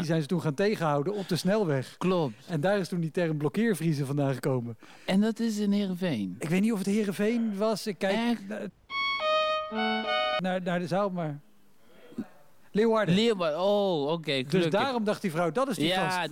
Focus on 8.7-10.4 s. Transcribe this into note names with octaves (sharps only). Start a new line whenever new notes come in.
C#6
D#5
A3 F#5
D#5 F#5